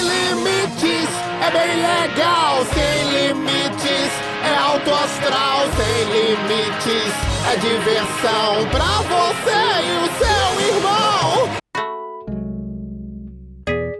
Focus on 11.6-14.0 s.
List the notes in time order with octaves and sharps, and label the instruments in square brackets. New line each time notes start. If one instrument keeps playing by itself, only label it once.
[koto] A3 F#4 [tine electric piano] B5
[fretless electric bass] C2 F#3 [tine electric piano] G#3
[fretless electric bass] E2 B2 B3 [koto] G#4 [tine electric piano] D5 B6